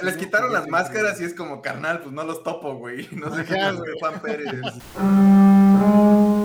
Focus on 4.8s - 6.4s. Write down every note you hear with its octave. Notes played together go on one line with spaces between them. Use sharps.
G3
G#3